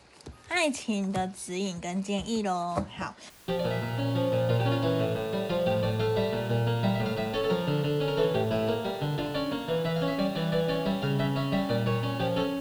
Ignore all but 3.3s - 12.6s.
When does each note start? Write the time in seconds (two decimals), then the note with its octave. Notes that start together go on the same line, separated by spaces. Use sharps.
3.48 F3 G4
3.59 D5
3.65 A#2
3.70 E5
3.82 A#2
3.98 C#4
4.15 F3
4.32 A#2
4.49 A#2 F4
4.60 G4
4.65 C#4
4.71 F4
4.82 E3 E4
4.99 A2
5.15 A2
5.33 G3
5.50 F3 F4
5.66 A2 G4
5.83 A2 D5
6.00 A3 F5
6.16 G3 E5
6.33 A#2
6.50 A#2
6.67 A#3
6.83 G3 E5
6.95 E5
7.00 A2
7.06 F5
7.17 A2 E5
7.33 C#4 A4
7.44 A4
7.50 F3 A#4
7.67 D3
7.84 D3
8.00 C#4
8.08 A#4
8.17 E3 A4
8.34 A2 G4
8.51 A2 E4
8.68 A#3
8.85 G3
9.01 D3
9.18 D3 F4
9.34 C#4 D5
9.52 A#3
9.68 E3
9.84 E3 E5
9.96 F5
10.01 C#4
10.08 E5
10.18 G3 D5
10.35 E3 D5
10.52 E3 D5
10.69 C#4 D5
10.86 G3 E5
11.02 C#3 F5
11.19 C#3 E5
11.36 C#4 E5
11.52 G3 E5
11.69 A#2 D5
11.86 A#2 C#5
12.03 C#4
12.20 F3 G4
12.36 C#4 A4